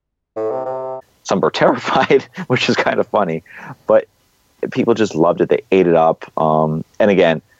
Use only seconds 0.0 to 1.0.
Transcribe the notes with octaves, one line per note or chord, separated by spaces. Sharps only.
A2
C3
C3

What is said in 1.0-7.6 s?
Some were terrified, which is kind of funny, but people just loved it. They ate it up. Um, and again,